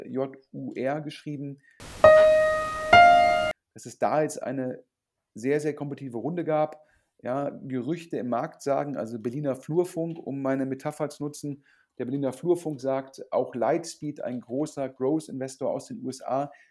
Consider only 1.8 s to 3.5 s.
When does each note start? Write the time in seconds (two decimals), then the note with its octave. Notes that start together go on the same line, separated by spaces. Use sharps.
2.04 D#5
2.93 F5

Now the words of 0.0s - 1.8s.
geschrieben,